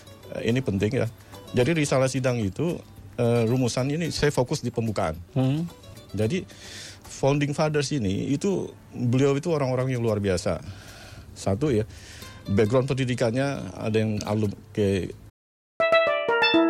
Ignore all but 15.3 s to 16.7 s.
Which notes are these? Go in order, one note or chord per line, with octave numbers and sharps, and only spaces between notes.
E5
E5
D5
A#4
A5
E4